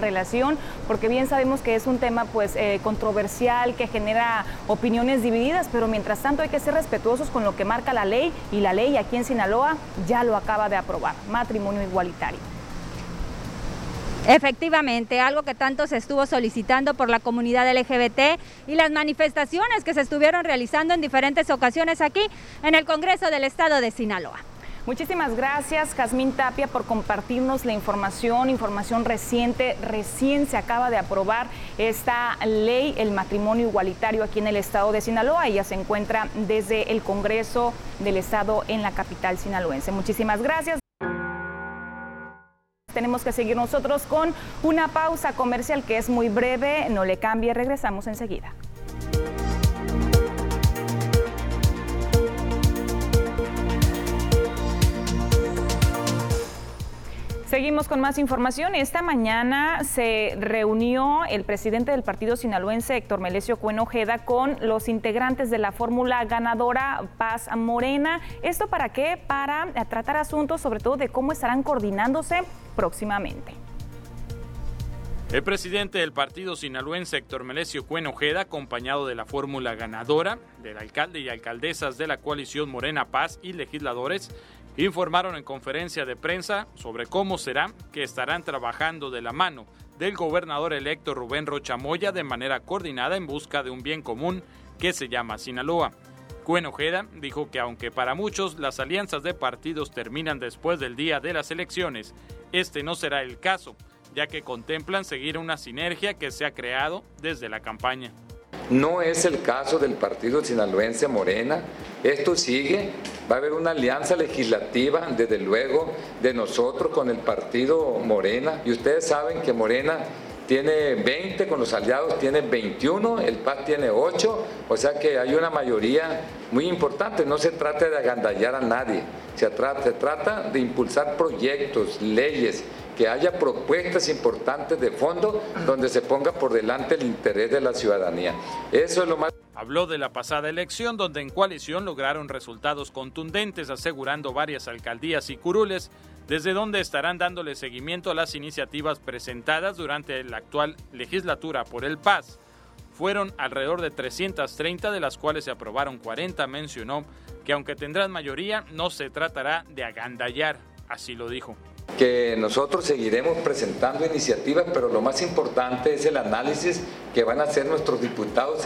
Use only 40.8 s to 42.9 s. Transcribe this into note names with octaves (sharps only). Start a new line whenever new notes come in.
D#2 F3 G#6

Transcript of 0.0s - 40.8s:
relación, porque bien sabemos que es un tema pues eh, controversial que genera opiniones divididas, pero mientras tanto hay que ser respetuosos con lo que marca la ley y la ley aquí en Sinaloa ya lo acaba de aprobar, matrimonio igualitario. Efectivamente, algo que tanto se estuvo solicitando por la comunidad LGBT y las manifestaciones que se estuvieron realizando en diferentes ocasiones aquí en el Congreso del Estado de Sinaloa. Muchísimas gracias, Jazmín Tapia, por compartirnos la información, información reciente. Recién se acaba de aprobar esta ley, el matrimonio igualitario aquí en el estado de Sinaloa. Ella se encuentra desde el Congreso del Estado en la capital sinaloense. Muchísimas gracias.